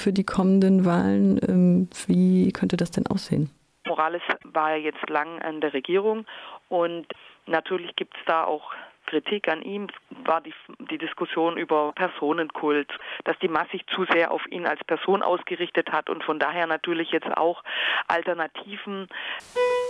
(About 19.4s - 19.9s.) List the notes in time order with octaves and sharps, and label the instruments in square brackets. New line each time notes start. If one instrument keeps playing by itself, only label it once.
[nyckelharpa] B4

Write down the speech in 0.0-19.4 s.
für die kommenden Wahlen. Ähm, wie könnte das denn aussehen? Morales war jetzt lang an der Regierung und natürlich gibt es da auch Kritik an ihm war die, die Diskussion über Personenkult, dass die Masse sich zu sehr auf ihn als Person ausgerichtet hat und von daher natürlich jetzt auch Alternativen